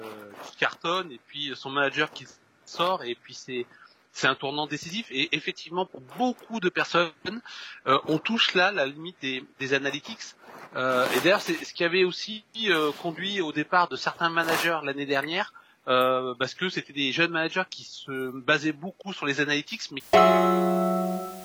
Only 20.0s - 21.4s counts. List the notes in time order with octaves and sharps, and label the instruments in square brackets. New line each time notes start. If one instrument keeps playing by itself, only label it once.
[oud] F#3 F4 G#4 [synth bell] E5 F#5 E6